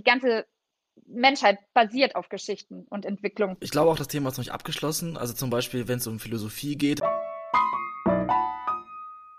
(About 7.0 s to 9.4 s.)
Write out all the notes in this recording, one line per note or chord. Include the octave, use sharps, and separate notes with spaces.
D5 E5 C#6
B5 C6 D#6 C7
C#6
B1 E4 D5
F#5 A5 B5
D#6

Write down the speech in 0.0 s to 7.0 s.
ganze Menschheit basiert auf Geschichten und Entwicklung. Ich glaube auch, das Thema ist noch nicht abgeschlossen. Also zum Beispiel, wenn es um Philosophie geht,